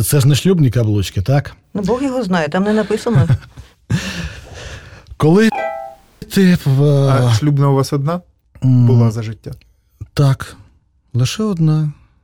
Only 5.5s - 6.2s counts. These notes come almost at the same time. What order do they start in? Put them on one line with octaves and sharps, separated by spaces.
G#5 G5 E5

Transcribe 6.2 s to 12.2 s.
ти. А шлюбна у вас одна була за життя? Так, лише одна.